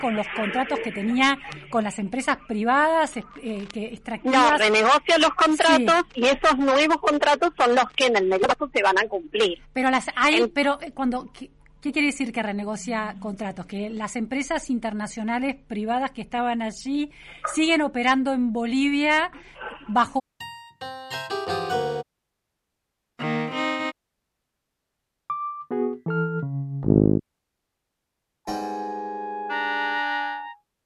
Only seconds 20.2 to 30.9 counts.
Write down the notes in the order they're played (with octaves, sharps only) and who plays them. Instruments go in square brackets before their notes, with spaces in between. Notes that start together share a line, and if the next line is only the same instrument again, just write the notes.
[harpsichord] A#5
C4
C5 E5 G#5 A#5 C6
E4 G4 G#4
E2 F3 F4 G4 D#6
D2 A#3 B4 F#5
[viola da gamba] D#3 A#3
C4 D#4
[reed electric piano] D6
B3 F#4 G#4
E3 A4 F6
C#3
[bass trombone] G#1
[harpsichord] G#2 G3 B3 [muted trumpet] G#5
[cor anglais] D4 [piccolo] A#5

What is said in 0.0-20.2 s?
con los contratos que tenía con las empresas privadas eh, que extractivas. No, renegocia los contratos y esos nuevos contratos son los que en el negocio se van a cumplir. Pero las hay, pero eh, cuando ¿qué, quiere decir que renegocia contratos? Que las empresas internacionales privadas que estaban allí siguen operando en Bolivia bajo